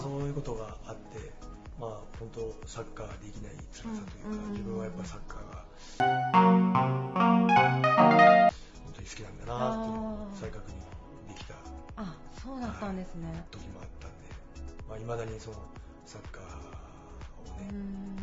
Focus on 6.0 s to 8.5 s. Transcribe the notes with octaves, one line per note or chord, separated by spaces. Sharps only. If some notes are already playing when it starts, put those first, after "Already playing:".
Already playing: C3 F#5
F#3 A#3
C3
F#3 A#3
G#5
C3 F#5
D#5
D#3 F#3 A#3
F5
D#5
F5